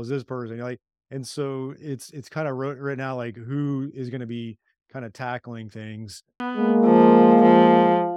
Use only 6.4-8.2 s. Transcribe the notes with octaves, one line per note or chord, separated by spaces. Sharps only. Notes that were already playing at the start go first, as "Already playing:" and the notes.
Already playing: B3
G#3 A#3
F3
F3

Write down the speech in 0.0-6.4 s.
is this person like and so it's it's kind of right now like who is to be kind of tackling things